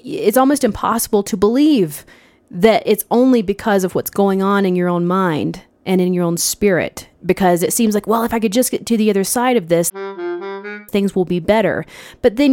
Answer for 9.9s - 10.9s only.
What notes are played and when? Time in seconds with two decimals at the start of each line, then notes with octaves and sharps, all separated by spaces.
9.93 G3
10.17 F3
10.40 G3
10.63 G#3